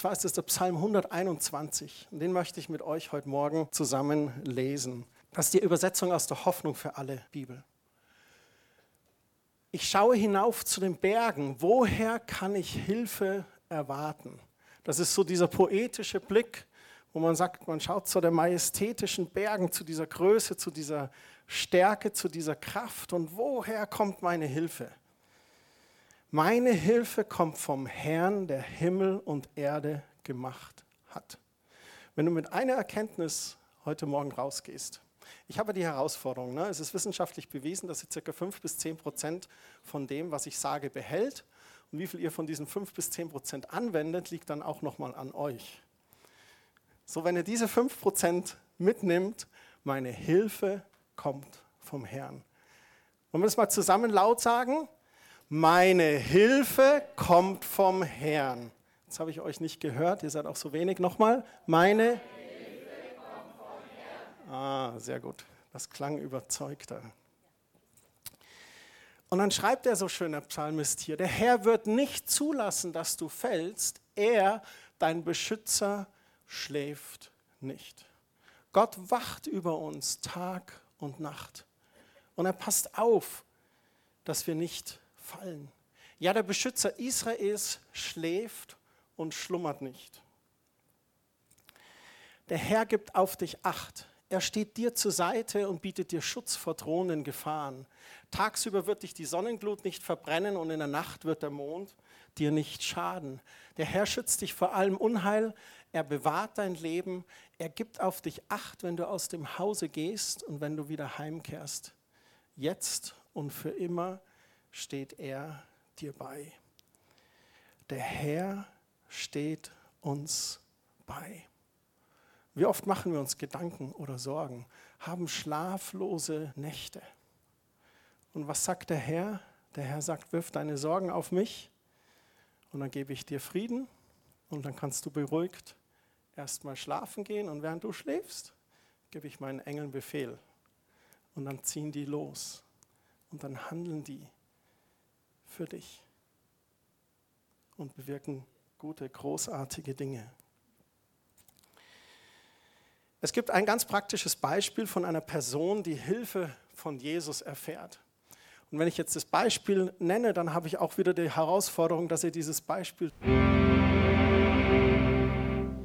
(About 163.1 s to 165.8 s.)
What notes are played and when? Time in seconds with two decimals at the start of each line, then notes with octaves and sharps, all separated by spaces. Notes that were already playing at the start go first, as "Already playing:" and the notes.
163.23 C2 F2 A2 C3 G3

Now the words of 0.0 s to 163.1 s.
zwar ist es der Psalm 121. Und den möchte ich mit euch heute Morgen zusammen lesen. Das ist die Übersetzung aus der Hoffnung für alle Bibel. Ich schaue hinauf zu den Bergen. Woher kann ich Hilfe erwarten? Das ist so dieser poetische Blick, wo man sagt, man schaut zu den majestätischen Bergen, zu dieser Größe, zu dieser Stärke, zu dieser Kraft. Und woher kommt meine Hilfe? Meine Hilfe kommt vom Herrn, der Himmel und Erde gemacht hat. Wenn du mit einer Erkenntnis heute Morgen rausgehst, ich habe die Herausforderung. Ne? Es ist wissenschaftlich bewiesen, dass ihr ca. 5 bis 10 Prozent von dem, was ich sage, behält. Und wie viel ihr von diesen 5 bis 10 Prozent anwendet, liegt dann auch nochmal an euch. So, wenn ihr diese 5 Prozent mitnimmt, meine Hilfe kommt vom Herrn. Wollen wir das mal zusammen laut sagen? Meine Hilfe kommt vom Herrn. Jetzt habe ich euch nicht gehört, ihr seid auch so wenig. Nochmal. Meine Ah, sehr gut. Das klang überzeugter. Und dann schreibt er so schön, der Psalmist hier, der Herr wird nicht zulassen, dass du fällst, er, dein Beschützer, schläft nicht. Gott wacht über uns Tag und Nacht. Und er passt auf, dass wir nicht fallen. Ja, der Beschützer Israels schläft und schlummert nicht. Der Herr gibt auf dich acht. Er steht dir zur Seite und bietet dir Schutz vor drohenden Gefahren. Tagsüber wird dich die Sonnenglut nicht verbrennen und in der Nacht wird der Mond dir nicht schaden. Der Herr schützt dich vor allem Unheil, er bewahrt dein Leben, er gibt auf dich Acht, wenn du aus dem Hause gehst und wenn du wieder heimkehrst. Jetzt und für immer steht er dir bei. Der Herr steht uns bei. Wie oft machen wir uns Gedanken oder Sorgen, haben schlaflose Nächte. Und was sagt der Herr? Der Herr sagt, wirf deine Sorgen auf mich und dann gebe ich dir Frieden und dann kannst du beruhigt erstmal schlafen gehen und während du schläfst, gebe ich meinen Engeln Befehl und dann ziehen die los und dann handeln die für dich und bewirken gute, großartige Dinge. Es gibt ein ganz praktisches Beispiel von einer Person, die Hilfe von Jesus erfährt. Und wenn ich jetzt das Beispiel nenne, dann habe ich auch wieder die Herausforderung, dass ihr dieses Beispiel